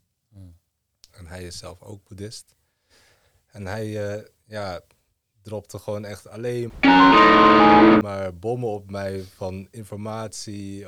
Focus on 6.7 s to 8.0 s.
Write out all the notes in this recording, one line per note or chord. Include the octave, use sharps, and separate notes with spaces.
C#4 G#5 A#5
C6
A2 D#4
G#5
E4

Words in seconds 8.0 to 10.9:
maar bommen op mij van informatie